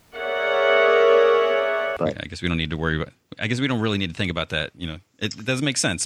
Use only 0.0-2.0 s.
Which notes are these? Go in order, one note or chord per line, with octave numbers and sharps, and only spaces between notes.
G#4 A#4 C#5 D5 E5 F#5